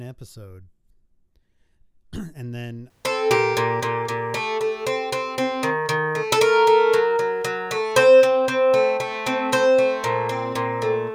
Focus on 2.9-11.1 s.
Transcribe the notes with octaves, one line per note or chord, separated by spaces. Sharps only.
C4 A4
A#2 G4
A#2
A#2
A#2
A3
A3
C4
C4
C4
D#3
D#3
A3
A4
A3 A#4
A3
F#3
F#3
F#3
A3
C4 C5
C4
C4
A3
A3
C4
C4 C5
A3
A#2
C4
A#2
A3